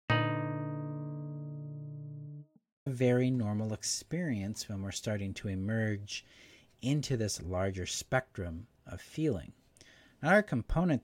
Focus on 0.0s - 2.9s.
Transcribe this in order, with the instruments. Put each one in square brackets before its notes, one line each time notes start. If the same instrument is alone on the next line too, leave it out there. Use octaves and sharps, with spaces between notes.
[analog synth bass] A#2 [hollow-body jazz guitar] D3 B4 [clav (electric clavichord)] D#4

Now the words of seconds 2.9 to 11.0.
very normal experience when we're starting to emerge into this larger spectrum of feeling. Another component